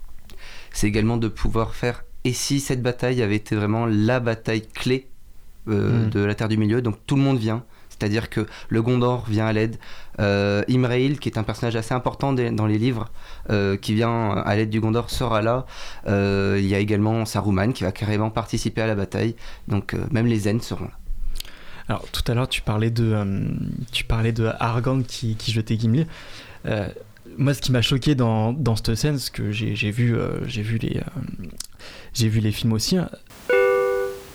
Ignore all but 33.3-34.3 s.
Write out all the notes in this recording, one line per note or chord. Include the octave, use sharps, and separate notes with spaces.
G4 B4